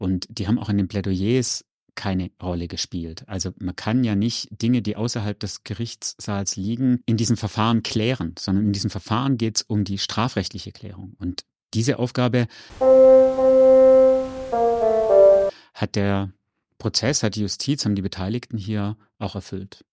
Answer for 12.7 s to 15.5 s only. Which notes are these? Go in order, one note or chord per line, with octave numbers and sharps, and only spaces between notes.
C4
C4
A#3
A3
G3